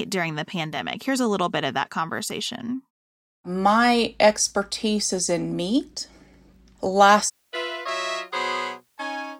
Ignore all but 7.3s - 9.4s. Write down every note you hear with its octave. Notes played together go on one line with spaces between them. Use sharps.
F4 B4 E5
F#3 F4 C#5 D#5 E5
B2 F#3 G#4 C5 F#5 B5
C#4 D#4 G#5